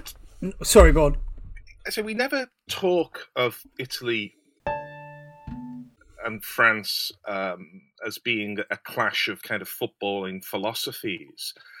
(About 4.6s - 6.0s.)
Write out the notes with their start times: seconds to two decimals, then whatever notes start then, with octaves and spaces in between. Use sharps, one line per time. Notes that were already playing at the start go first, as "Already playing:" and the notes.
4.67 D3 D5 A5
5.47 D3 B3